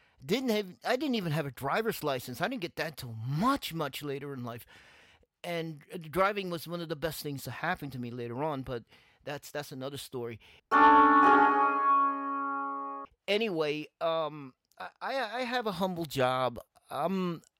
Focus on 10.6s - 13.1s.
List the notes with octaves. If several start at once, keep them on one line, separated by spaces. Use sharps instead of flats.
A3 C#4 D4
C#4 G#4 D#5 G#5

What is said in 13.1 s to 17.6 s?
Anyway, um, I I have a humble job. I'm